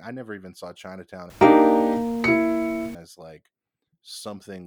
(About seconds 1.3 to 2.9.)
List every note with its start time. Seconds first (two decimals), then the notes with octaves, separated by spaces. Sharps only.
1.41 A#3 D4 D#4 G4
2.24 E4 C#7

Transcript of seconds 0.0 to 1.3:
I never even saw Chinatown